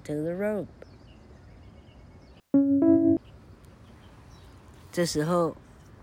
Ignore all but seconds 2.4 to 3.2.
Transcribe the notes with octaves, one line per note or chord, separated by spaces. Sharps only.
C#4
E4